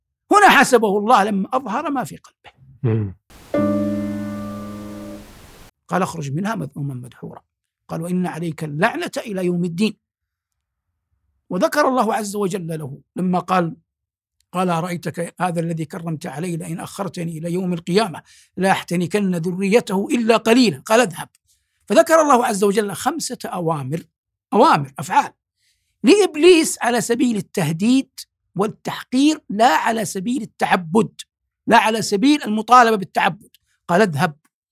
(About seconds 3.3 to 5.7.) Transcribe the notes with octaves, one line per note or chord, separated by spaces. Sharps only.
G#2 D4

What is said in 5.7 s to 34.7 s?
قال اخرج منها مذءوما مدحورا. قال وإن عليك اللعنة إلى يوم الدين. وذكر الله عز وجل له لما قال قال أرأيتك هذا الذي كرمت علي لئن أخرتني إلى يوم القيامة لا أحتنكن ذريته إلا قليلا. قال اذهب. فذكر الله عز وجل خمسة أوامر أوامر أفعال. لإبليس على سبيل التهديد والتحقير لا على سبيل التعبد لا على سبيل المطالبة بالتعبد. قال اذهب.